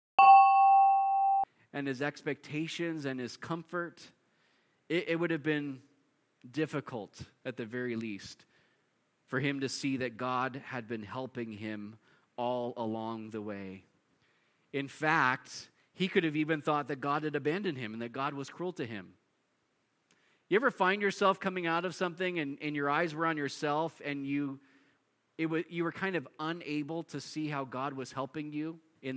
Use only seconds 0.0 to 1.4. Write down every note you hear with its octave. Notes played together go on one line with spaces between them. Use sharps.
G5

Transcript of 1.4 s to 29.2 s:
and his expectations and his comfort, it, it, would have been difficult, at the very least, for him to see that God had been helping him all along the way. In fact, he could have even thought that God had abandoned him and that God was cruel to him. You ever find yourself coming out of something and, and your eyes were on yourself and you, it was, you were kind of unable to see how God was helping you in